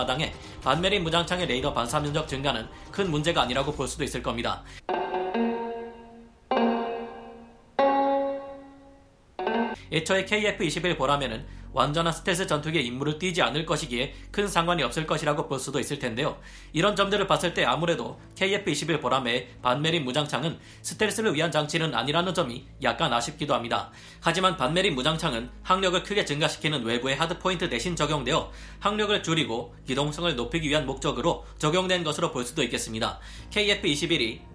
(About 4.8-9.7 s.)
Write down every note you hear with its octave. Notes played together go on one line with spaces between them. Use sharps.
F#3
F3
F#3
A#3
C4
A#3
C#4
F#3
A3
A#3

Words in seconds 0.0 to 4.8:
마당에 반매립 무장창의 레이더 반사 면적 증가는 큰 문제가 아니라고 볼 수도 있을 겁니다.